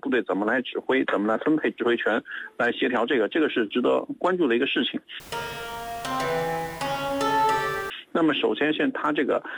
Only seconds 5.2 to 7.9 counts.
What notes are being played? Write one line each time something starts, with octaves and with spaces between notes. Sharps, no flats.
A#3
C4
E3
C#4
A4
G4